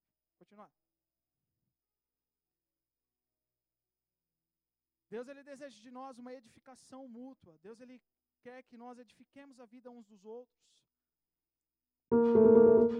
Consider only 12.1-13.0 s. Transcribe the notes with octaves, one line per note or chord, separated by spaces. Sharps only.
A#3
A3
A#3
A#3
A3
A#3